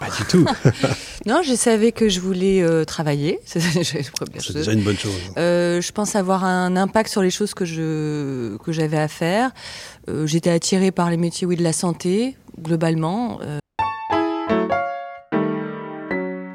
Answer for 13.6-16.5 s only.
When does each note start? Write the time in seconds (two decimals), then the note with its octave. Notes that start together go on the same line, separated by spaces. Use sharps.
13.79 A5 C#6
14.10 E4 G#4 G#5 A5
14.47 F#3 A3 E4
14.70 C#5 F5
15.32 D#3 G3 A3
16.11 F#3 C#4 B6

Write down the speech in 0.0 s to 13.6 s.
Pas du tout. non, je savais que je voulais euh, travailler. C'est déjà une bonne chose. Euh, je pense avoir un impact sur les choses que je que j'avais à faire. Euh, j'étais attirée par les métiers oui de la santé globalement.